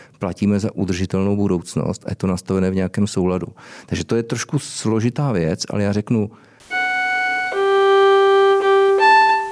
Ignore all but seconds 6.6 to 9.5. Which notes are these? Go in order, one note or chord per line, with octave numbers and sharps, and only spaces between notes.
F#5
G4
G4
A5